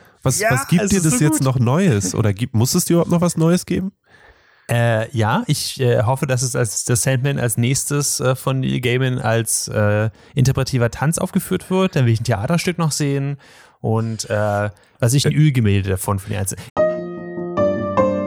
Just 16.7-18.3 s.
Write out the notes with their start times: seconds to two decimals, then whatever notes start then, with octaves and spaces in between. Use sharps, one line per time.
16.77 F3 D#5
16.97 F3
17.17 F3
17.37 F3
17.57 G2 D5
17.78 G2
17.97 G2 C5